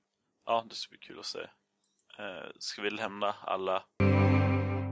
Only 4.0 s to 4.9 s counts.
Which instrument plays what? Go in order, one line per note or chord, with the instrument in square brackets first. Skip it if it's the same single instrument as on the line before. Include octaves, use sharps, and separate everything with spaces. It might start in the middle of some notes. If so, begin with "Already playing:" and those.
Already playing: [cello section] G2 D3 G3 C4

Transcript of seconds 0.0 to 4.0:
Ja, det ska bli kul att se. Eh, ska vi lämna alla